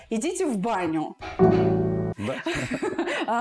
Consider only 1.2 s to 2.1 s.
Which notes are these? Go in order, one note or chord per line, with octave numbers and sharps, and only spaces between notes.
A1 A2 E3 G3 F#4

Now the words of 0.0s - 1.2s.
идите в баню.